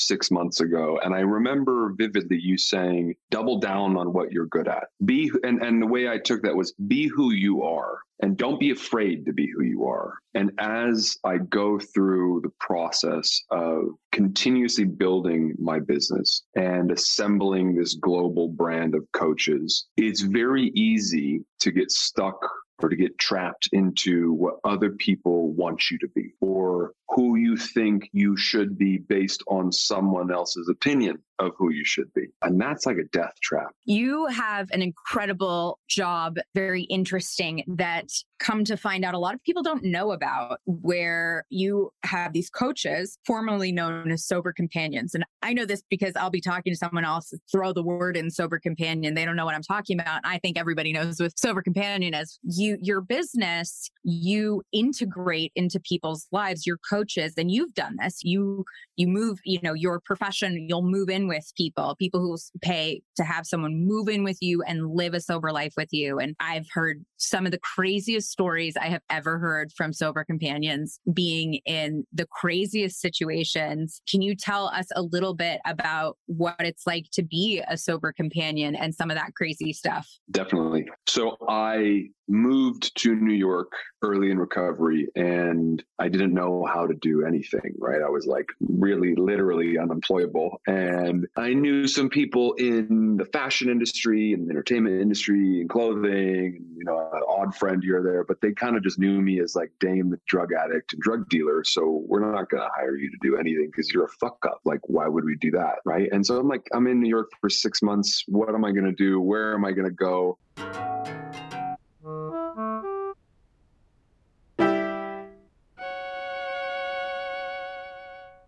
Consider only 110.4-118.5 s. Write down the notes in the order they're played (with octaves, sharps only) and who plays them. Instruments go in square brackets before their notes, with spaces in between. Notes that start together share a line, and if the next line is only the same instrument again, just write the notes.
[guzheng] G2 A3 D#4 E4 A#4
A2 B3 C#4 F#4
B2 D#3 G#4 A4
G#4 C5 A#5
C#3 F#3 B3 G5
[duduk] D#3
E4
A3
G4
[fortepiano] G3 E4 G4 E5
[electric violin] C#5 F#5